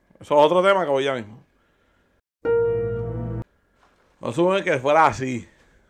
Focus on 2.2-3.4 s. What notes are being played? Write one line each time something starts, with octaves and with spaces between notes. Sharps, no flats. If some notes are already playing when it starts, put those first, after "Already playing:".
A#1 G#2 E3 A#3 A#4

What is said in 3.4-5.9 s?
A suponer que fuera así.